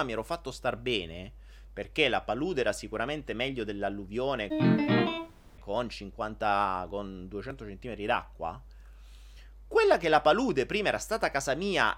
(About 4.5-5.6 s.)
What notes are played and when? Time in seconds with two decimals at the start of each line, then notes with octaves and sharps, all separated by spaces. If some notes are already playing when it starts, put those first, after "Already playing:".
Already playing: D#4
4.60 C3 F3 A3
4.78 D4
4.88 B2 G3 A#3 D#4
4.98 F4
5.07 E4